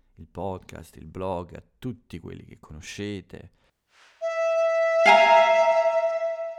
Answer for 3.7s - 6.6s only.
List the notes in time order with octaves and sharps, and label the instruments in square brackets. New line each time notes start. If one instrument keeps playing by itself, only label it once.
[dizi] E5
[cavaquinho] F5 G#5 A#5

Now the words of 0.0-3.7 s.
il podcast, il blog a tutti quelli che conoscete,